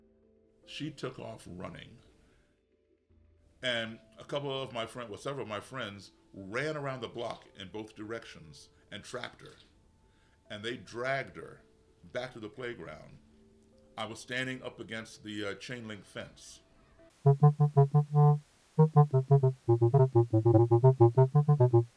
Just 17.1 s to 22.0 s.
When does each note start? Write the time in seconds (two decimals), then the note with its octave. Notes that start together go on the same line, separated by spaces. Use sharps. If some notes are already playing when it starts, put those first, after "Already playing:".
17.26 C#3
17.42 D3
17.60 D3
17.77 C#3
17.94 D3
18.11 D3
18.79 D#3
18.96 D3
19.13 C3
19.31 C#3
19.43 C3
19.68 A#2
19.81 A#2
19.94 C#3
19.98 C3
20.15 A#2
20.33 A2
20.45 A#2
20.53 A2
20.58 A#2
20.71 A#2
20.84 C3
21.00 A#2
21.17 C3
21.35 D3
21.48 D3
21.60 B2
21.73 A#2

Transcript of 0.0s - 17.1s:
She took off running. And a couple of my friends, well, several of my friends, ran around the block in both directions and trapped her. And they dragged her back to the playground. I was standing up against the uh, chain link fence.